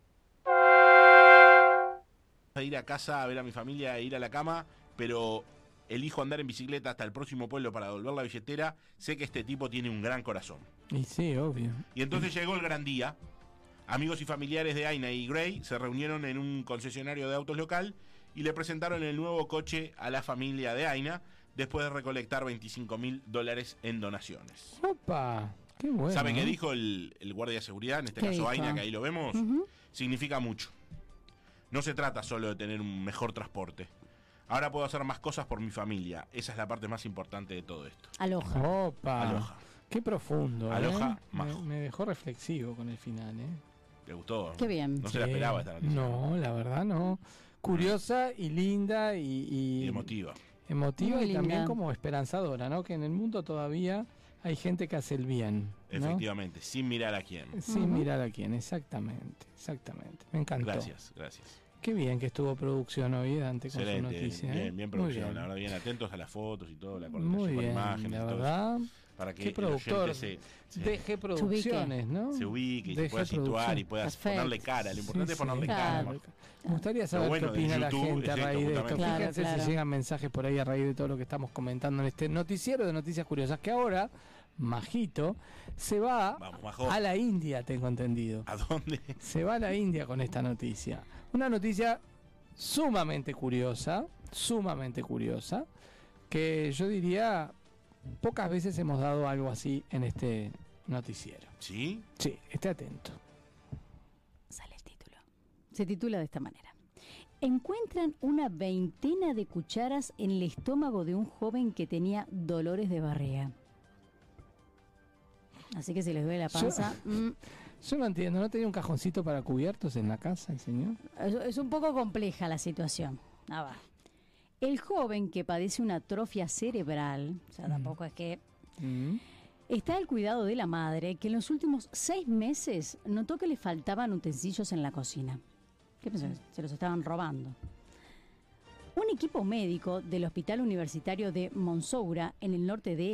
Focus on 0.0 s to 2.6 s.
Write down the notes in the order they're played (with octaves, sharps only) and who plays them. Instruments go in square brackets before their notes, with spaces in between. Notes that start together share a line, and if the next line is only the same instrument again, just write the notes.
[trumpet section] F#4 C5 F5 G5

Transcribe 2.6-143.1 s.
de ir a casa a ver a mi familia e ir a la cama, pero elijo andar en bicicleta hasta el próximo pueblo para devolver la billetera, sé que este tipo tiene un gran corazón. Y sí, obvio. Y entonces llegó el gran día. Amigos y familiares de Aina y Gray se reunieron en un concesionario de autos local y le presentaron el nuevo coche a la familia de Aina después de recolectar 25 mil dólares en donaciones. Opa, qué bueno. ¿Sabe qué ¿eh? dijo el, el guardia de seguridad? En este ¿Qué caso dijo? Aina, que ahí lo vemos. Significa mucho. No se trata solo de tener un mejor transporte. Ahora puedo hacer más cosas por mi familia. Esa es la parte más importante de todo esto. Aloja. Opa. Aloha. Qué profundo. ¿eh? Aloha, me, majo. me dejó reflexivo con el final, ¿eh? ¿Te gustó? Qué bien. No se la esperaba esta noticia. No, la verdad no. Curiosa y linda y, y- Y emotiva. emotiva Muy y también como esperanzadora, ¿no? Que en el mundo todavía hay gente que hace el bien. ¿no? Efectivamente, sin mirar a quién. Sin mirar a quién, exactamente, exactamente. Me encantó. Gracias, gracias. Qué bien que estuvo producción hoy, Dante, con su Excelente, noticia. ¿eh? bien, bien Muy producción, bien. la verdad, bien atentos a las fotos y todo, la coordinación Muy con bien, imágenes, la todo eso, verdad. para que productor. se, se- DG Producciones, ¿no? se ubique y se DG pueda situar y pueda Perfecto. ponerle cara. Lo importante Sí, es ponerle sí. cara. Claro. Me gustaría saber bueno qué opina la gente a raíz de esto. Claro, Fíjense claro. si llegan mensajes por ahí a raíz de todo lo que estamos comentando en este noticiero de noticias curiosas, que ahora, Majito, se va Vamos, a la India, tengo entendido. ¿A dónde? Se va a la India con esta noticia. Una noticia sumamente curiosa, sumamente curiosa, que yo diría pocas veces hemos dado algo así en este noticiero. ¿Sí? Sí, esté atento. Sale el título. Se titula de esta manera. Encuentran una veintena de cucharas en el estómago de un joven que tenía dolores de barriga. Así que si les duele la Yo- panza, mm, Yo no entiendo, ¿no tenía un cajoncito para cubiertos en la casa el señor? es, es un poco compleja la situación. Ah, va. El joven que padece una atrofia cerebral, o sea, tampoco es que Mm. Está al cuidado de la madre que en los últimos seis meses notó que le faltaban utensilios en la cocina. ¿Qué pensó? Se los estaban robando. Un equipo médico del Hospital Universitario de Monsoura, en el norte de